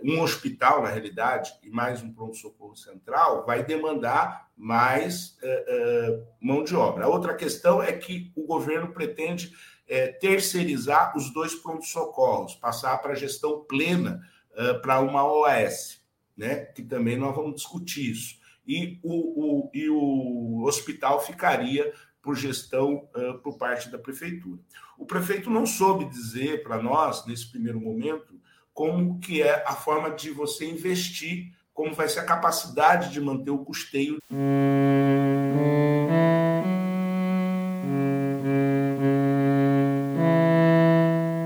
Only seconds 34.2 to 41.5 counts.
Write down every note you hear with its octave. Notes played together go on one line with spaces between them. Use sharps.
C#3
D3
E3
F#3
C#3
C#3
C#3
E3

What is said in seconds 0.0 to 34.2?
um hospital, na realidade, e mais um pronto-socorro central, vai demandar mais uh, uh, mão de obra. A outra questão é que o governo pretende é, terceirizar os dois prontos-socorros, passar para a gestão plena uh, para uma OAS, né? que também nós vamos discutir isso. E o, o, e o hospital ficaria por gestão uh, por parte da prefeitura. O prefeito não soube dizer para nós, nesse primeiro momento, como que é a forma de você investir, como vai ser a capacidade de manter o custeio